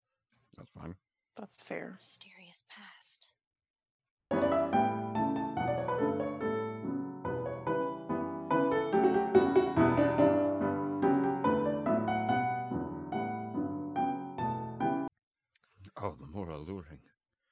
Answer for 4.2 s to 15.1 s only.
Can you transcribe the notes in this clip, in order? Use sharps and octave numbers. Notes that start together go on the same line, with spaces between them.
F#2 E3 G3 B3 C#5
D5
E5
A2 G3 B3 G5
C#3 E3 A3 A5
A5
E2 B2 F#3 F#5
D5
C#5
B4
G2 D3 A3 A4
C#5
A2 G3 B3 A4
C#3 F#3 B3
E2 B2 G3 B3 B4
C#5
C#3 E3 G3 B4
F#2 E3 G3 B3
C#3 E3 B3 B4
A4
C#3 F#3 A3 G4
F#4
G4
E2 C#3 G3 B3 F#4
F#4
E2 B2 G3 B3 E4
D4
G2 E3 G3 D4
G2 D3 G3 B3
C#3 F#3 B3 G4
G4
E2 D3 A3 B4
D5
A2 F#3 B3 E5
F#5
B2 G3 B3 F#5
E2 D3 F#3 B3
A2 G3 B3 F#5
G2 D3 F#3 B3
C#3 F#3 B3 G5
E2 B2 A3 A5
C#3 E3 G3 B3 G5